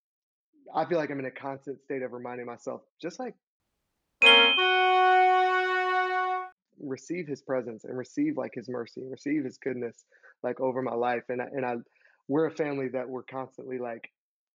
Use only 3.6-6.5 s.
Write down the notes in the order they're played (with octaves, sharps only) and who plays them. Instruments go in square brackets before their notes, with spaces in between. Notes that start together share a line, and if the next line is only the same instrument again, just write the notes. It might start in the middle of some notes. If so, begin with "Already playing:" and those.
[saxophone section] A#3 C4 C#4 [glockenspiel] D#7 G7
[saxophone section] F#4